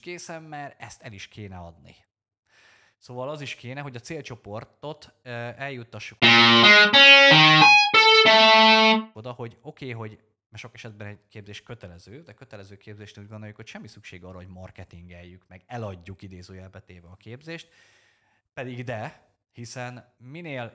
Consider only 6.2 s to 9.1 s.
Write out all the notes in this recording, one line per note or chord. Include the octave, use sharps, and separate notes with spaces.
A#2
G#3
C#4
D#3
G#5
A4
A3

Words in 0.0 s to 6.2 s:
készen, mert ezt el is kéne adni. Szóval az is kéne, hogy a célcsoportot eljuttassuk